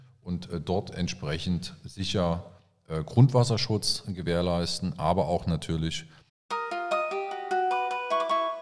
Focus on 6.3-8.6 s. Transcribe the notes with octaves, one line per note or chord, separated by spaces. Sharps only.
A#4 D#6
F4
D#5 D#6
G4
F#4
F#4
B4 D6
B4
E4 C#6
D6
E4 C#6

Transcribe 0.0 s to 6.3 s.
und äh, dort entsprechend sicher äh, Grundwasserschutz gewährleisten, aber auch natürlich